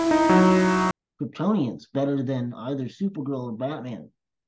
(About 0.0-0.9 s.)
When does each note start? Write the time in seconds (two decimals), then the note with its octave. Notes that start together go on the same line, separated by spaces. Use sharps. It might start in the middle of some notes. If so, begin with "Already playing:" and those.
Already playing: E4
0.11 D#4
0.29 F#3